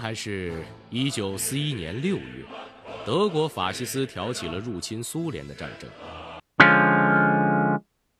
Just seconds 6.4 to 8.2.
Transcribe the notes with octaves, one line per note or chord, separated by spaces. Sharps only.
D3 F3 G#3 C#4 F4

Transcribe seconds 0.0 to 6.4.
还是一九四一年六月，德国法西斯挑起了入侵苏联的战争。